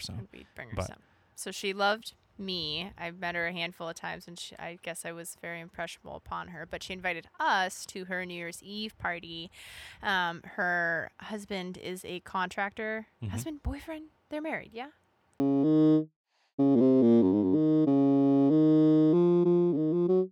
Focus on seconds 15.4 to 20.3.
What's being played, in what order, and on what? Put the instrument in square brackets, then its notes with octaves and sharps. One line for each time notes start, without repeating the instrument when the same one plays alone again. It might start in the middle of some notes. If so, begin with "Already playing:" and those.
Already playing: [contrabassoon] C#3
D#3
C#3
A#2
C3
A#2
F#2
G#2
F#2
D#3
C#3
D#3
F3
F3
C#3
D#3
F3
F#3